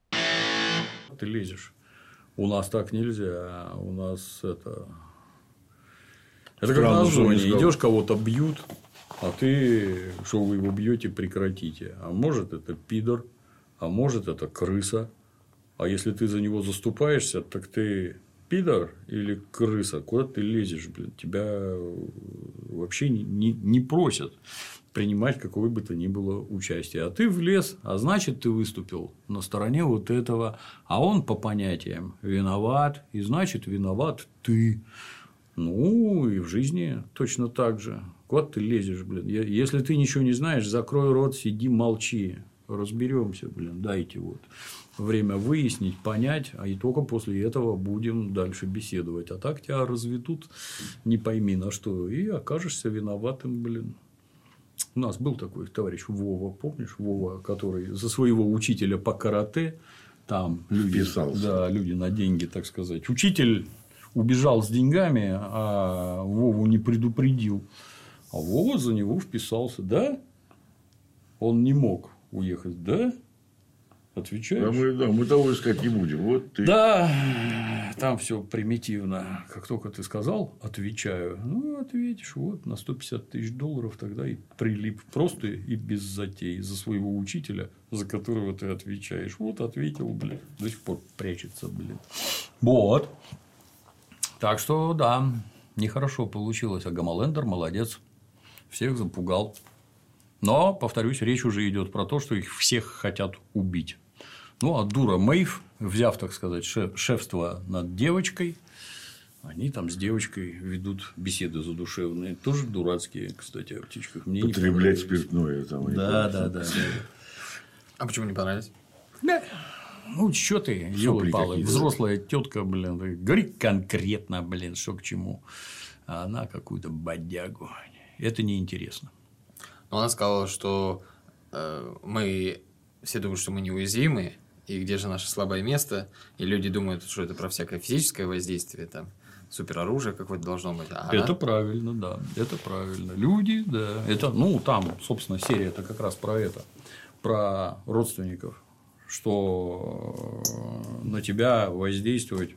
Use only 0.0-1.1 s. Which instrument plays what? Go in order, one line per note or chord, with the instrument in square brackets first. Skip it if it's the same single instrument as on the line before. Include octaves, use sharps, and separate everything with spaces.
[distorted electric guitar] A2 E3